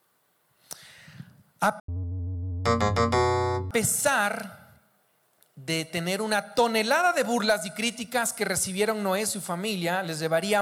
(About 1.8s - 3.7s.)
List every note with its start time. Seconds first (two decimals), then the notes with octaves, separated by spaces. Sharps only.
1.88 F2
1.96 F#2
2.03 F2
2.11 F#2
2.19 F2
2.27 F#2
2.35 F2
2.43 F#2
2.51 F2
2.59 F#2
2.66 F2 A#2
2.74 F#2
2.81 F2 G#2
2.89 F#2
2.97 F2 A#2
3.05 F#2
3.13 F2 B2
3.27 F#2